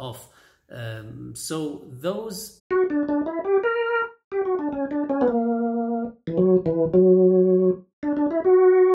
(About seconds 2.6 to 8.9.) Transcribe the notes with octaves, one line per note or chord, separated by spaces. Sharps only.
F#4
D4
D4
E4
G4
A#4
G4
F#4
D4
C#4
D4
C#4
B3
A#3
E3
F#3
E3
F#3
D4
D4
E4
F#4